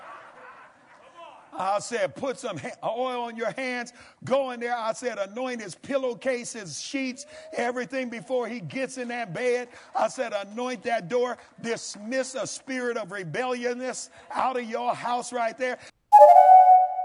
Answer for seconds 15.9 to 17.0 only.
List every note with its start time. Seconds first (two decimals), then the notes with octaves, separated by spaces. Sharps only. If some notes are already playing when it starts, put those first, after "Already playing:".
16.13 G#5
16.20 D5
16.27 F5
16.35 F#5